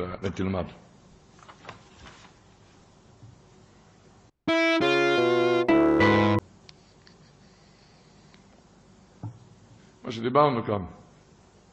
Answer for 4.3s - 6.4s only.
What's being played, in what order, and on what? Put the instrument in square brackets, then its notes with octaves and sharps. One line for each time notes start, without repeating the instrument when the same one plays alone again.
[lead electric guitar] E4
[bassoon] C#3 [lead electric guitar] F4
[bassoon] B2
[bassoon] D2 [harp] E4
[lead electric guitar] G#2 [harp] B4 C6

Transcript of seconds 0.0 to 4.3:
ותלמד.